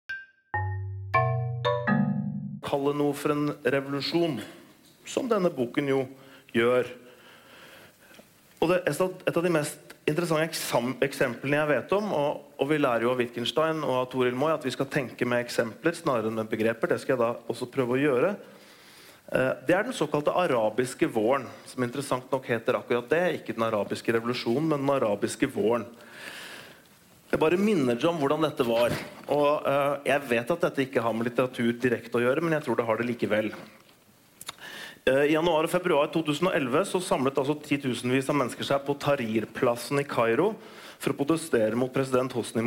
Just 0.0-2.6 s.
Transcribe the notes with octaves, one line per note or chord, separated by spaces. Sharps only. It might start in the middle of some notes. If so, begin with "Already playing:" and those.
G6
G2
B2 E5 F#5 A6
B4 D5 B5 C#6
D3 G3 G#3 A#3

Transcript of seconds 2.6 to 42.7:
kalle noe for en revolusjon? Som denne boken jo gjør. Og det, Et av de mest interessante eksemplene jeg vet om, og, og, vi lærer jo av Wittgenstein og av Toril Moy at vi skal tenke med eksempler snarere enn med begreper. Det skal jeg da også prøve å gjøre. Eh, det er den såkalte arabiske våren, som interessant nok heter akkurat det. Ikke den arabiske revolusjonen, men den arabiske våren. Jeg bare minner dere om hvordan dette var. Og uh, Jeg vet at dette ikke har med litteratur direkte å gjøre, men jeg tror det har det likevel. Eh, I januar og februar 2011 så samlet altså titusenvis av mennesker seg på Tahrir-plassen i Kairo for å protestere mot president Hosni